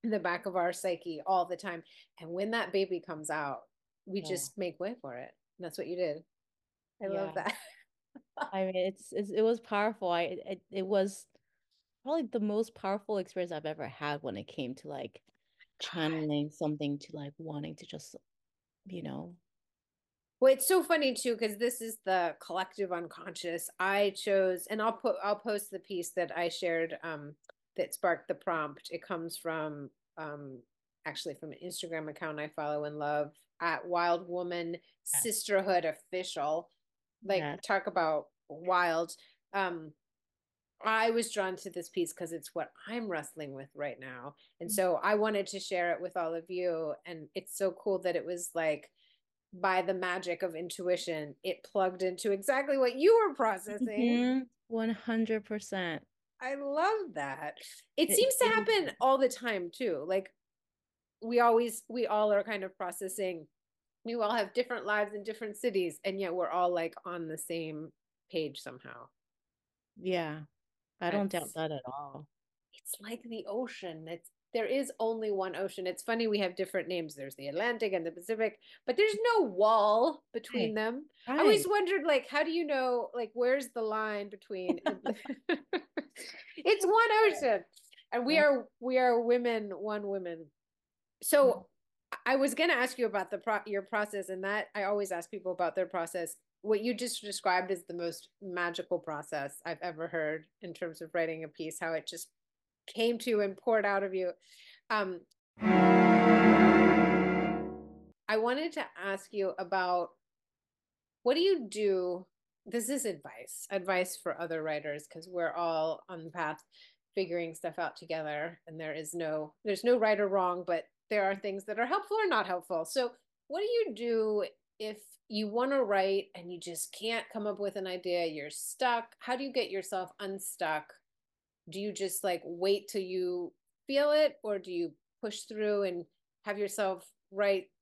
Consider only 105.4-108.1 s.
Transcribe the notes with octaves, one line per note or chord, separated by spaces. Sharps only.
D2 D#3 F#3 A3 E4 F5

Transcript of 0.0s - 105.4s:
in the back of our psyche all the time. And when that baby comes out, we Yeah. just make way for it. And that's what you did. I love that. I mean, it's, it's it was powerful. I it, it was probably the most powerful experience I've ever had when it came to like. Channeling something to like wanting to just, you know, Well, it's so funny too, because this is the collective unconscious. I chose, and I'll put I'll post the piece that I shared um that sparked the prompt. It comes from um actually from an Instagram account I follow and love at Wild Woman. Sisterhood Official. Like yeah, talk about wild. Um I was drawn to this piece because it's what I'm wrestling with right now. And so I wanted to share it with all of you. And it's so cool that it was like by the magic of intuition, it plugged into exactly what you were processing. hmm 100%. I love that. It It, seems to happen all the time too. Like we always, we all are kind of processing. We all have different lives in different cities, and yet we're all like on the same page somehow. yeah, I don't doubt that at all. it's like the ocean. It's there is only one ocean. It's funny we have different names. There's the Atlantic and the Pacific, but there's no wall between Right. them. I always wondered, like, how do you know, like, where's the line between? It's one ocean, and we are we are women, one women. So mm. I was going to ask you about the pro your process, and that I always ask people about their process. What you just described is the most magical process I've ever heard in terms of writing a piece, how it just came to you and poured out of you. Um,